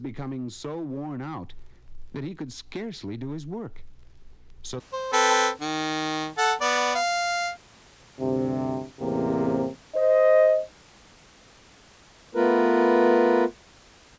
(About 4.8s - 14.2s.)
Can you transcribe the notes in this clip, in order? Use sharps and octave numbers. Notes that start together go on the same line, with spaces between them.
C5
C4 A4 B4
D#3
A4 F#5 A5
B3 D5
F5
D2 G2 C3
A1 E2 C3 A#3 C4
C5 D#5
A3 B3 F4 A#4 B4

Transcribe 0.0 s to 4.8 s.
becoming so worn out that he could scarcely do his work. So